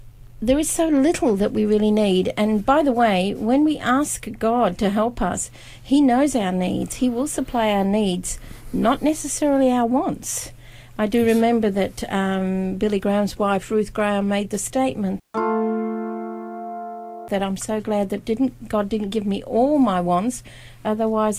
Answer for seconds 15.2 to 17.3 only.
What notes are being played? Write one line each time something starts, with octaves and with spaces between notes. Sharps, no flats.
A3 F4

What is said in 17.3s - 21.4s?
that I'm so glad that didn't God didn't give me all my wants, otherwise